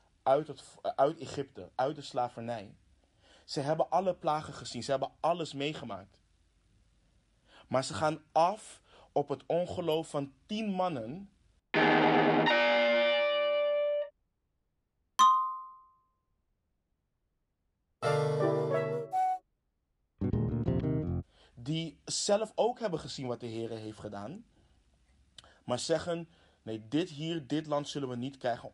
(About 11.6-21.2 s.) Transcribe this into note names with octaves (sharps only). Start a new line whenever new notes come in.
E2 D#3
D5 A#5
C6 D#6
B2 D3 A3 A#4 D5 F5 E6
E4 G4 D5
C#5 E5
F#5
G2 B2
D#1 D2 A#2 G#3
D2 A#2
D#1 A#1 F2 C3
D#1 C3 D#3
F1 F2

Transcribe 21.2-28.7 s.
die zelf ook hebben gezien wat de Heer heeft gedaan. Maar zeggen, nee, dit hier, dit land zullen we niet krijgen.